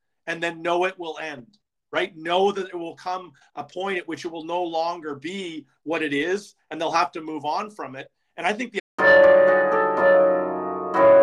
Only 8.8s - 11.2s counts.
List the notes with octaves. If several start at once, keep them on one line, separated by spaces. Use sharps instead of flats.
G2 D3 F#3 D#4 F4
F4 G4
F#4 G#4
G4 A4
F#2 C#3 F#3 D#4 F4
F#2 D#3 F#3 E4 F#4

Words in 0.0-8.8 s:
and then know it will end right know that it will come a point at which it will no longer be what it is and they'll have to move on from it and i think the